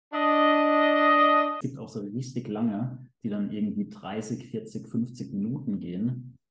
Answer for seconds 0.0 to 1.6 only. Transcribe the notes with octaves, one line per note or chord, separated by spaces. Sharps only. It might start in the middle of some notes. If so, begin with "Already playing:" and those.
D4 D#5